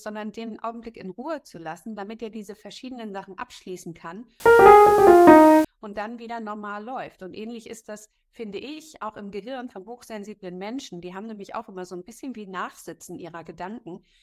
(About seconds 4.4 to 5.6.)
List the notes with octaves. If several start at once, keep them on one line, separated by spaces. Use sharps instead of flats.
A#4
G4
G#4
G#4
G4
F4
D#4